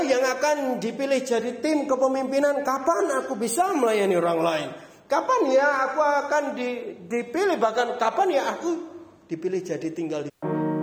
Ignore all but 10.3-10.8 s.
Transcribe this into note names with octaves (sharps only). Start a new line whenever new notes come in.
D#3 F#3 A#3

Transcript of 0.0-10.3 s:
yang akan dipilih jadi tim kepemimpinan? Kapan aku bisa melayani orang lain? Kapan ya aku akan dipilih bahkan kapan ya aku dipilih jadi tinggal di